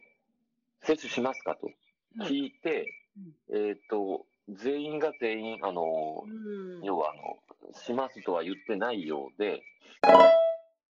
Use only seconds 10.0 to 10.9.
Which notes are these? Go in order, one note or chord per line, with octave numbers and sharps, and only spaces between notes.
G#5
E5
B5
E5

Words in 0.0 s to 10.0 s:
接種しますかと聞いて、うん、えっ、ー、と、全員が全員、あの、うん、要は、あの、しますとは言ってないようで、